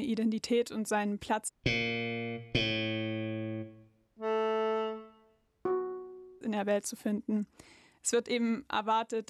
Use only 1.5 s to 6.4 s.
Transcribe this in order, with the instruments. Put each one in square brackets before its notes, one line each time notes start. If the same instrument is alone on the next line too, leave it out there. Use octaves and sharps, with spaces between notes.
[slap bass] A#2
A2
[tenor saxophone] A3
[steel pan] F#4